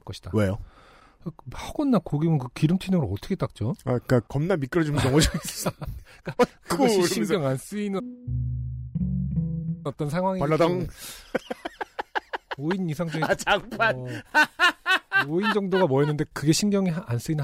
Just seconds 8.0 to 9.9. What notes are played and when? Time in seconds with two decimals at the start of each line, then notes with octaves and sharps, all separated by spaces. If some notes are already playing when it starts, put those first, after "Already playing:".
Already playing: B3
8.27 C#2 B2
8.95 E3
9.00 C#2 C#3 F#3
9.31 F#3
9.36 E3
9.68 E3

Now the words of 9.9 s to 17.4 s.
어떤 상황이 발라당. 5인 이상 중에 아, 장판. 어, 5인 정도가 모였는데 그게 신경이 안 쓰이는